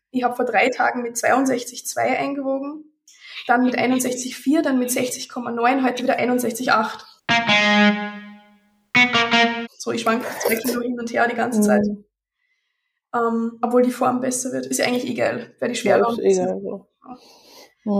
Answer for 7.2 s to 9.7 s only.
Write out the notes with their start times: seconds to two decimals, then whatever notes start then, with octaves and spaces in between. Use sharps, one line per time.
7.30 A#3
7.48 G#3
8.96 B3
9.15 A#3
9.33 A#3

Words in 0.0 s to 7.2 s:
Ich habe vor drei Tagen mit 62,2 eingewogen, dann mit 61,4, dann mit 60,9, heute wieder 61,8.